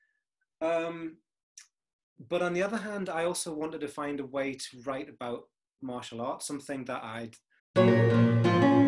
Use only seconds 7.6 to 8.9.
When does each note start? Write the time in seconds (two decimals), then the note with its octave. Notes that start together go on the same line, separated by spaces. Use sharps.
7.76 A#2 F#3 C#5
7.88 A#4
8.10 A#2 F3
8.44 G#2 F3 F4
8.62 C#4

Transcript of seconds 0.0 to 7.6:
Um, but on the other hand, I also wanted to find a way to write about martial arts, something that I'd